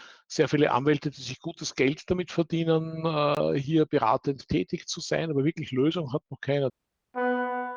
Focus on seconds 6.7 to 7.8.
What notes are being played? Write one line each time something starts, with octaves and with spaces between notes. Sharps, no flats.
B3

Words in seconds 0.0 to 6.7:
sehr viele Anwälte, die sich gutes Geld damit verdienen, äh, hier beratend tätig zu sein, aber wirklich Lösung hat noch keiner.